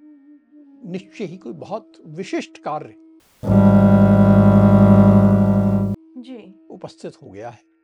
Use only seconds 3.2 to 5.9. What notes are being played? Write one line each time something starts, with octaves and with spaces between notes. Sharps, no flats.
G#1 G3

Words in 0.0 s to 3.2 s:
निश्चय ही कोई बहुत विशिष्ट कार्य